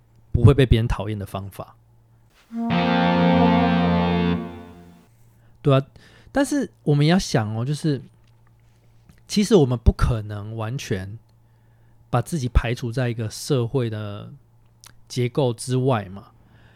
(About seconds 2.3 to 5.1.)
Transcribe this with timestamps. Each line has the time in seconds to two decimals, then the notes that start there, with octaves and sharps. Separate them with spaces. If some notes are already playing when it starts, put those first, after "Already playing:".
2.51 A#3
2.70 F2 F3